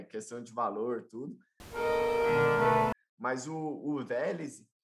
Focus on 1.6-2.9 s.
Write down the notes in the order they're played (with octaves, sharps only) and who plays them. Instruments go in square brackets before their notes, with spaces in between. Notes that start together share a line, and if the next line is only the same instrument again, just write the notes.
[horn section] G2 B2 [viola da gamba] A4 D#5 [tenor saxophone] A#4
[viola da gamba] B2 D#3 G#3 [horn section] D3
[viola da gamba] D3 A4 [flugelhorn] A3 [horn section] B4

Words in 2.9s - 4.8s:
Mas o, o Vélez,